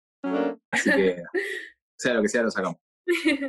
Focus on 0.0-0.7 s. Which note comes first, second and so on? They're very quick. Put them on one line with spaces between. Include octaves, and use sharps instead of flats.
C#4 F#3 A3 D4 A#3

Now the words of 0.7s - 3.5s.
Así que, sea lo que sea, lo sacamos.